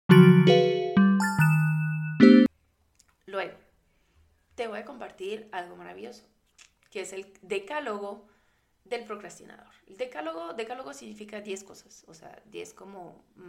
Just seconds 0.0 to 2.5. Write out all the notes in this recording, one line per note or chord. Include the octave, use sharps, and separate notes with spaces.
D3 F3 F#3 F#4 A6 D7
F#4 G#4 B4 F5
G3
A5 F6 A6
D#3 F#6 E7
A3 B3 D4 G4 C5